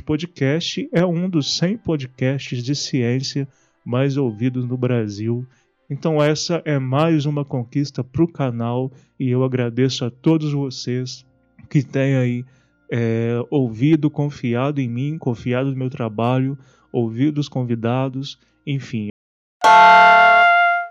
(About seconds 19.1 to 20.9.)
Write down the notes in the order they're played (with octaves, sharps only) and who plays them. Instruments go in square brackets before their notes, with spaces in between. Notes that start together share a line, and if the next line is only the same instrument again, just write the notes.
[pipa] A3 [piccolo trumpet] F5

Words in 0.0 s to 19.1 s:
podcast é um dos 100 podcasts de ciência mais ouvidos no Brasil. Então, essa é mais uma conquista para o canal e eu agradeço a todos vocês que têm aí é, ouvido, confiado em mim, confiado no meu trabalho, ouvido os convidados. Enfim,